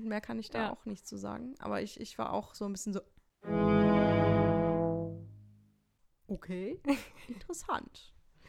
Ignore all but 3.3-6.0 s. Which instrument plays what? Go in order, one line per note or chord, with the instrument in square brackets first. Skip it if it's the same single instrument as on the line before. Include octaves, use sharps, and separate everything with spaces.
[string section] G#1 G#2 G#3 [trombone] E3